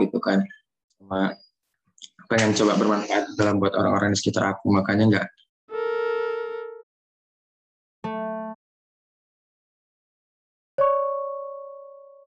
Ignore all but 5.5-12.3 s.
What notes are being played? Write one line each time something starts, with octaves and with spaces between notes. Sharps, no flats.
A4 A#4
A3
C#5 D5 C#6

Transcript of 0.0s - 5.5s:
gitu kan sama pengen coba bermanfaat dalam buat orang-orang di sekitar aku makanya nggak